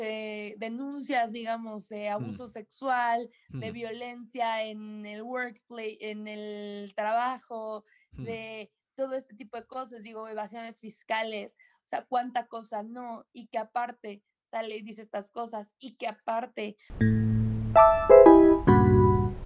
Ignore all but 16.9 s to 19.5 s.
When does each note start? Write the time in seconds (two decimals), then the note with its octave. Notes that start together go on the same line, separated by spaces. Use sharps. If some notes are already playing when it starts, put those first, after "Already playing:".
17.01 A2
17.76 E5 A5 D6 E6
18.10 G#4 B4 C5 E5
18.26 E4 G4 D#5 G#5 B5
18.67 C#2 G2 A#2 F#4 B5